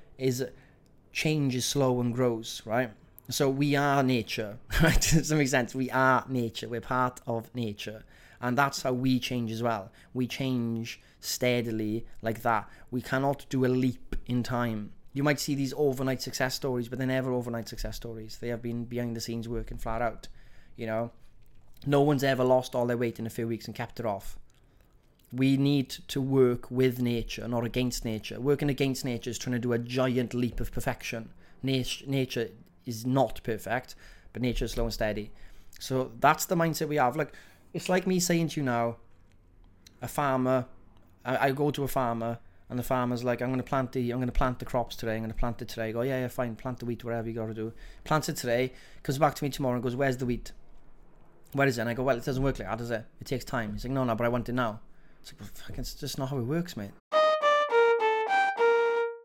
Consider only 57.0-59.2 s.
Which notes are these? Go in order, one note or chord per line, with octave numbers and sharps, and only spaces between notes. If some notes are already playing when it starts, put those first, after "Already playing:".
D#5
D5
A#4
A4
G5
A#4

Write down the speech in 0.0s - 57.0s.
is change is slow and grows, right? So we are nature, right? to some extent. We are nature. We're part of nature. And that's how we change as well. We change steadily like that. We cannot do a leap in time. You might see these overnight success stories, but they're never overnight success stories. They have been behind the scenes working flat out. You know, no one's ever lost all their weight in a few weeks and kept it off. We need to work with nature, not against nature. Working against nature is trying to do a giant leap of perfection. Nature, nature is not perfect, but nature is slow and steady. So that's the mindset we have. Like, it's like me saying to you now, a farmer, I, I go to a farmer and the farmer's like, I'm going to plant the, I'm going to plant the crops today. I'm going to plant it today. I go, yeah, yeah, fine, plant the wheat, whatever you got to do. Plants it today, comes back to me tomorrow and goes, where's the wheat? Where is it? And I go, well, it doesn't work like that, does it? It takes time. He's like, no, no, but I want it now. It's like, fucking, it's just not how it works, mate.